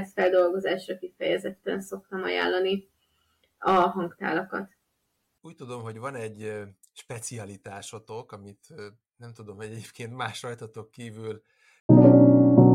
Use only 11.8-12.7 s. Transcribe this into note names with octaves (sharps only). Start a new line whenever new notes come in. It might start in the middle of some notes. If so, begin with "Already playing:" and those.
B2 F#3 D#4
D4
C#4
D4
B2 F#3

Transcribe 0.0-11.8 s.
feldolgozásra kifejezetten szoktam ajánlani a hangtálakat. Úgy tudom, hogy van egy specialitásotok, amit nem tudom, hogy egyébként más rajtatok kívül